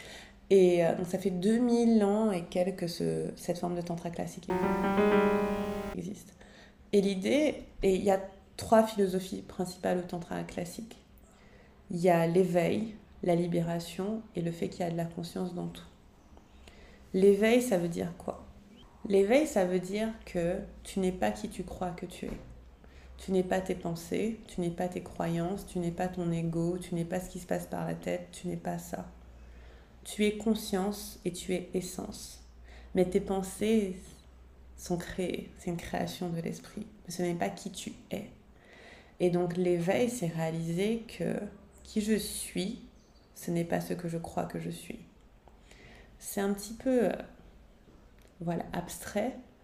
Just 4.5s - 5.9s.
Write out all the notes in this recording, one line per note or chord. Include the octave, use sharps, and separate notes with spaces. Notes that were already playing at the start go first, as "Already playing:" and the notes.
Already playing: F3 F#3
G3
G3
G#3
G3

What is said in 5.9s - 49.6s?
existe. Et l'idée, et il y a trois philosophies principales au tantra classique. Il y a l'éveil, la libération et le fait qu'il y a de la conscience dans tout. L'éveil, ça veut dire quoi? L'éveil, ça veut dire que tu n'es pas qui tu crois que tu es. Tu n'es pas tes pensées, tu n'es pas tes croyances, tu n'es pas ton ego, tu n'es pas ce qui se passe par la tête, tu n'es pas ça. Tu es conscience et tu es essence. Mais tes pensées sont créées, c'est une création de l'esprit. Ce n'est pas qui tu es. Et donc l'éveil, c'est réaliser que qui je suis, ce n'est pas ce que je crois que je suis. C'est un petit peu euh, voilà, abstrait,